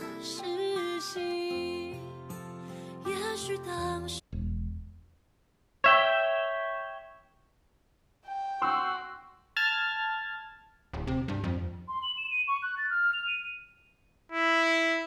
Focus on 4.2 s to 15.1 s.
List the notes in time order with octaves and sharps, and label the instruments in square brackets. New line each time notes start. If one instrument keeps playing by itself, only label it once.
[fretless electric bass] E1
[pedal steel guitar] C#5 E5 G5
[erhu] G5
[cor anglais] F#4 [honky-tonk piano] C6 E6
[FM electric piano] A5 F6 G#6 A6
[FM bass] D1
C3
G2
F2
[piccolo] C6
F#7
E7
D#7
C#6
F#6
A6
F6
F7
D#7
[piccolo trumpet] E4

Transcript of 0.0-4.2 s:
事情？也许当时